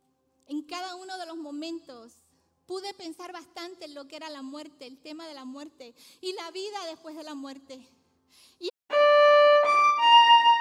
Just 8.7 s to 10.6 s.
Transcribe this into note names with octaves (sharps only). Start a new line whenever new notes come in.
D5
D6
A#5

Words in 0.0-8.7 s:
en cada uno de los momentos, pude pensar bastante en lo que era la muerte, el tema de la muerte y la vida después de la muerte. Y